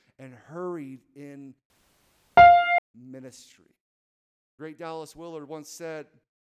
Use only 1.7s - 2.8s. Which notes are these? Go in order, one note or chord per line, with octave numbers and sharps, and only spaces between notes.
F5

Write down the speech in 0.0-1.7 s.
and hurried in